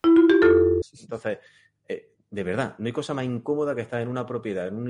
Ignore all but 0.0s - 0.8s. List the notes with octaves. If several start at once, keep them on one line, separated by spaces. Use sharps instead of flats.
E4
F4
G4
F2 F4 A4